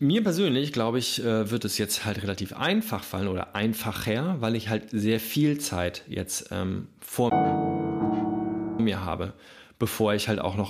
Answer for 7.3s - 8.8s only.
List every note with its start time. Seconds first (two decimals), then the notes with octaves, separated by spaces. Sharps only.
7.31 G1 F#2 E3 A3 F#5
8.00 B1 A2 F#3